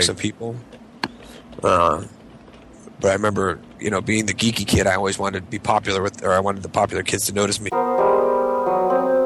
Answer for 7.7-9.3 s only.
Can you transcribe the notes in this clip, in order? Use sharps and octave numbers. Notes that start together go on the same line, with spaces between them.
B3 A#4 C5
G3 G#3
F#3 D#6
C4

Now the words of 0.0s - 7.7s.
some people. Uh, but I remember, you know, being the geeky kid, I always wanted to be popular with, or I wanted the popular kids to notice me.